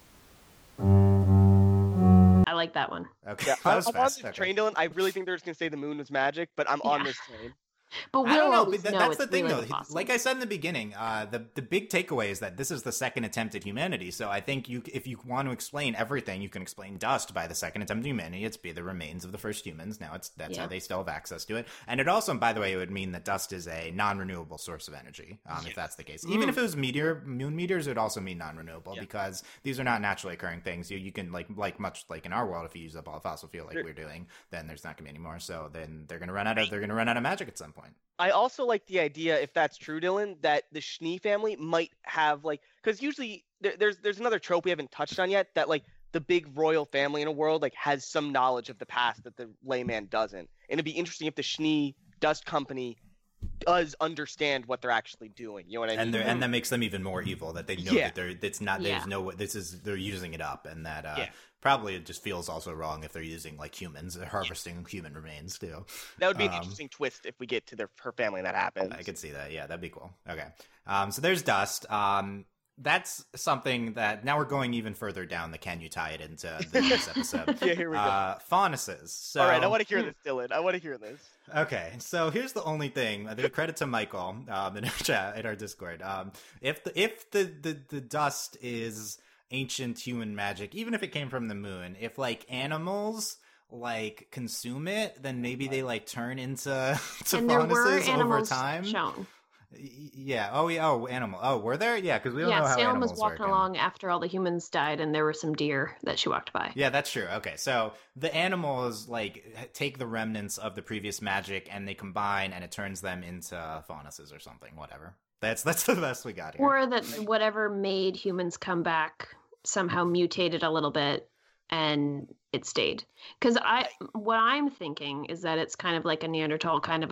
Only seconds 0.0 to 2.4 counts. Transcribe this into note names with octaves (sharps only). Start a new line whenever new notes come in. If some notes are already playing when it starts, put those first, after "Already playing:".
G2
G2
F#2 F#3